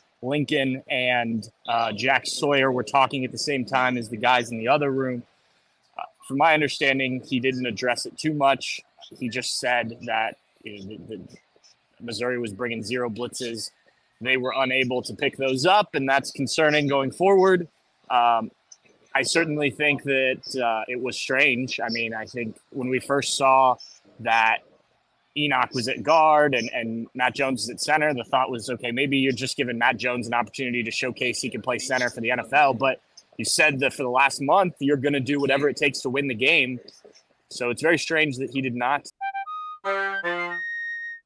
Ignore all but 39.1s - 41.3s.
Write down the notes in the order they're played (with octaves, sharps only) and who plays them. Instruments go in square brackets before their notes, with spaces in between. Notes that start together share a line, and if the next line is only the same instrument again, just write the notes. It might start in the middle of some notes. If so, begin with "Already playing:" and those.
[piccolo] G5
G5
D#6
[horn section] G3 [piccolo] D#6
[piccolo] G6
G6
[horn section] F3 [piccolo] A6
[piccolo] C7
A#6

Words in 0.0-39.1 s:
Lincoln and uh, Jack Sawyer were talking at the same time as the guys in the other room. Uh, from my understanding, he didn't address it too much. He just said that you know, the, the Missouri was bringing zero blitzes. They were unable to pick those up, and that's concerning going forward. Um, I certainly think that uh, it was strange. I mean, I think when we first saw that Enokk was at guard and, and Matt Jones is at center, the thought was, okay, maybe you're just giving Matt Jones an opportunity to showcase he can play center for the NFL. But you said that for the last month, you're going to do whatever it takes to win the game. So it's very strange that he did not